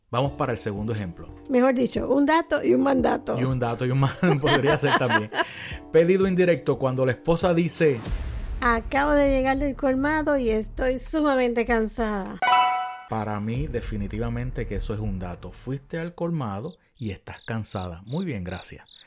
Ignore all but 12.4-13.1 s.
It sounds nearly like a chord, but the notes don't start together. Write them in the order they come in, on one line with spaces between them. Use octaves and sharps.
F#5 B5 E6